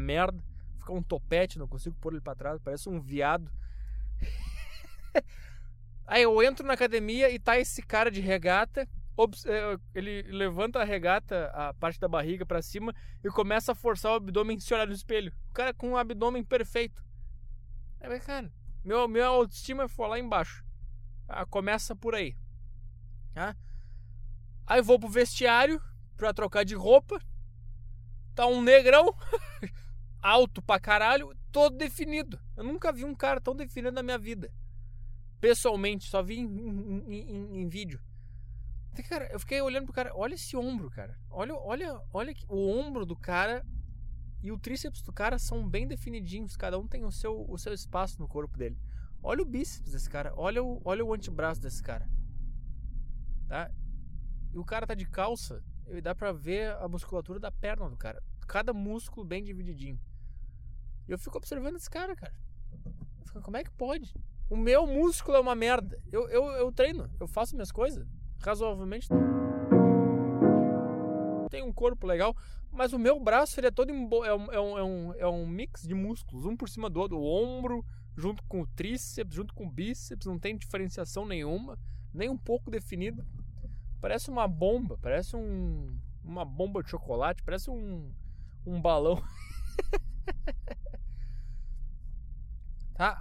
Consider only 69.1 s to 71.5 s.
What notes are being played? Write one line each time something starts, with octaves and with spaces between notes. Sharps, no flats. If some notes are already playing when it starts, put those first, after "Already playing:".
Already playing: F2 C#3 F3 B3
B2 F#3 A#3 C#4 F4
D#3 G#3 B3 F4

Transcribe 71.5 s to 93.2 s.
tem um corpo legal, mas o meu braço ele é todo é, um, é, um, é, um, é um mix de músculos, um por cima do outro, o ombro junto com o tríceps, junto com o bíceps, não tem diferenciação nenhuma, nem um pouco definido. Parece uma bomba, parece um, uma bomba de chocolate, parece um, um balão. tá?